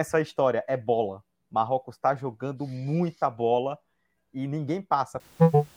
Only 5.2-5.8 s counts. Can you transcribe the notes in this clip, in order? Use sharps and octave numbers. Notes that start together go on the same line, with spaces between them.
E3
D3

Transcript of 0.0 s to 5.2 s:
é só história, é bola Marrocos está jogando muita bola e ninguém passa